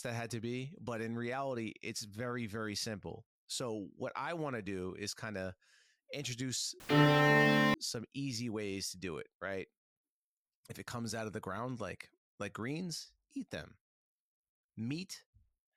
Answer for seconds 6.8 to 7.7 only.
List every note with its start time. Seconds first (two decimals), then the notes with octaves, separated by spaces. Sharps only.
6.90 D3 C4
7.28 A3